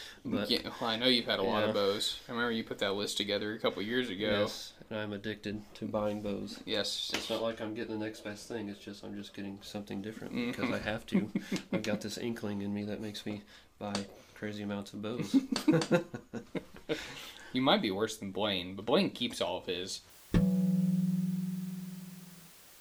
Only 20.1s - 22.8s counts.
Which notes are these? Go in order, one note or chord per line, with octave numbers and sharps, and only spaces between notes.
E3 F#3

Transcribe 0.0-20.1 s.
But yeah, well, I know you've had a lot of bows. I remember you put that list together a couple years ago. yes, and I'm addicted to buying bows. Yes. It's not like I'm getting the next best thing. It's just I'm just getting something different Mhm. because I have to. I've got this inkling in me that makes me buy crazy amounts of bows. You might be worse than Blaine, but Blaine keeps all of his.